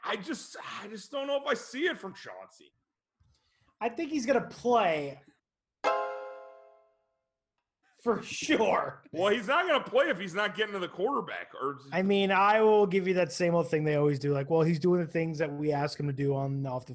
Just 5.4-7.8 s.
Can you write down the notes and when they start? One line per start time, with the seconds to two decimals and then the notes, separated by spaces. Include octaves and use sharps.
5.84 G#4 C5 E5 F5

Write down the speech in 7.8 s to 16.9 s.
for sure. Well, he's not going to play if he's not getting to the quarterback. Or I mean, I will give you that same old thing they always do. Like, well, he's doing the things that we ask him to do on off the